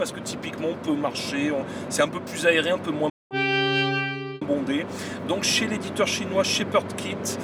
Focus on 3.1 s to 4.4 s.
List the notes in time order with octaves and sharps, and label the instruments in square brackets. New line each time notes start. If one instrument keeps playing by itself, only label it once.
[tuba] C#3 [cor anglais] G4